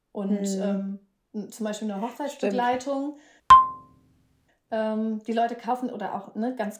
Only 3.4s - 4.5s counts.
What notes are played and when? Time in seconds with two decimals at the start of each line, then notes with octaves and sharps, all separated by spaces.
3.50 C6